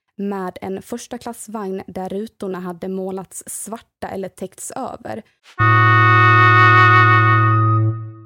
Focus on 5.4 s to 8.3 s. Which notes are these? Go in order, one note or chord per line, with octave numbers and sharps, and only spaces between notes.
A2 F#4 D#6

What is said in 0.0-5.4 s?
med en första klassvagn där rutorna hade målats svarta eller täckts över